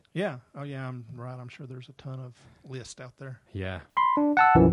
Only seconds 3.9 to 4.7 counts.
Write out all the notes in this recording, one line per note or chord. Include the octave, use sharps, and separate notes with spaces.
B5 C6
D4
F#5 A5 E6
B1 F#2 E3 F3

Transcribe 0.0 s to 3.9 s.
Yeah. Oh, yeah. I'm right. I'm sure there's a ton of lists out there. Yeah.